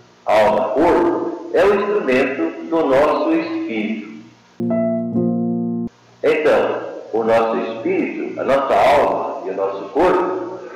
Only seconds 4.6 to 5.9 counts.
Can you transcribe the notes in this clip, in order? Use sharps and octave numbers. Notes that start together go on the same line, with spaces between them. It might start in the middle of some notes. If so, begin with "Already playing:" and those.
Already playing: A#2 F3
E5
A#2 F3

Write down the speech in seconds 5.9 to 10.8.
Então, o nosso espírito, a nossa alma e o nosso corpo